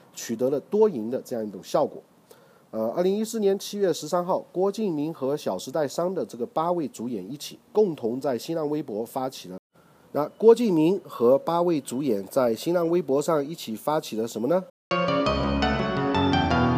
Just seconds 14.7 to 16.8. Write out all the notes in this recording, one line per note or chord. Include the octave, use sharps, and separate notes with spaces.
F3 C#5
C#3 D5
C#2 D#5
C#2
A3 F#5
F#3
C#3
F#2 A5
E2 G5
B2 F5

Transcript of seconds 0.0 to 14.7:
取得了多赢的这样一种效果。呃，二零一四年七月十三号，郭敬明和《小时代三》的这个八位主演一起，共同在新浪微博发起了。那郭敬明和八位主演在新浪微博上一起发起了什么呢？